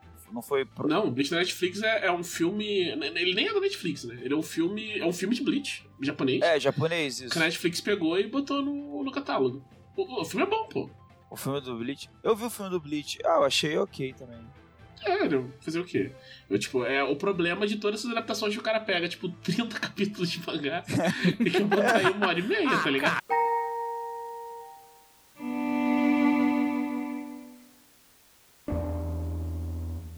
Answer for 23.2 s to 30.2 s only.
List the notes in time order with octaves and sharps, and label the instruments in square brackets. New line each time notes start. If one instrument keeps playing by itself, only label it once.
[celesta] A#4 G5 A#5 A#6
[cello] B3 D4
[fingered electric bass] E2 A#3 D4